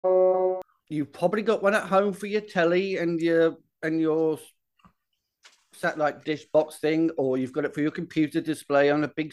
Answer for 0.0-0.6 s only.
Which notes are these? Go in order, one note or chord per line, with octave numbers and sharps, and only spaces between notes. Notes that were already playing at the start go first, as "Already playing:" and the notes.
F#3
F#3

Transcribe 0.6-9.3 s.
You've probably got one at home for your telly and your and your satellite dish box thing, or you've got it for your computer display on a big